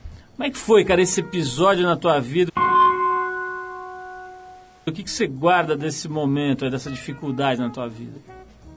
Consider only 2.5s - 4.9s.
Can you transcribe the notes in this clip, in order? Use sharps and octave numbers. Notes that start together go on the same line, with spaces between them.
F#4 C6 C#6